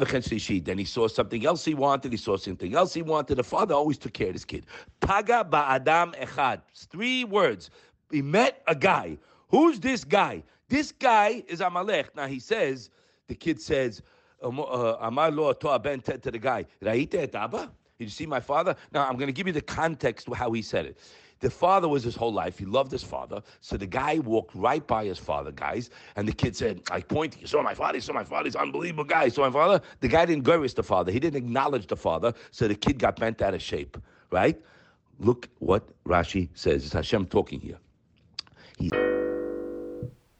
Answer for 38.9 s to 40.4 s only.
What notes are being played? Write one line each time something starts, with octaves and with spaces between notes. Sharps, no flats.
G1 A3 B3 D#5 F#5 A#5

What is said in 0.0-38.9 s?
v'chen shlishi. Then he saw something else he wanted. He saw something else he wanted. The father always took care of his kid. Paga ba'adam echad. Three words. He met a guy. Who's this guy? This guy is Amalek. Now he says, the kid says, Amar lo to ben to the guy, Raite et Abba? Did you see my father? Now I'm going to give you the context of how he said it. The father was his whole life. He loved his father. So the guy walked right by his father, guys. And the kid said, I point, you saw my father, you saw my father, he's unbelievable guy. Saw my father. The guy didn't gurish the father. He didn't acknowledge the father. So the kid got bent out of shape, right? Look what Rashi says. It's Hashem talking here. He